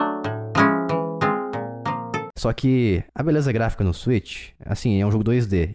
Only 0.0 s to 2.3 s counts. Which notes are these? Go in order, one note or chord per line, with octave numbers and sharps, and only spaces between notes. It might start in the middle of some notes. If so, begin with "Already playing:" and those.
Already playing: F#3 A3 D4
A2
F3 G#3 C#4 E4
E3
G#3 C4 F4
A#2
F3 A#3
A4